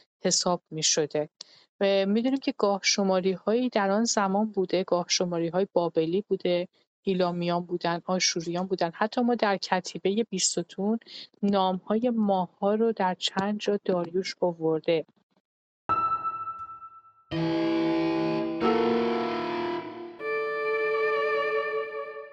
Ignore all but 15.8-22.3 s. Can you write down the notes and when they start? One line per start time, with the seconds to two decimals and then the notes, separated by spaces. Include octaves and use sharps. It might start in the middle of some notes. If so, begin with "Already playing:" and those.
15.89 E6
17.32 E3 G4 D#5
18.61 A#3 D#4 F4 F#4 A4
20.22 A4 D5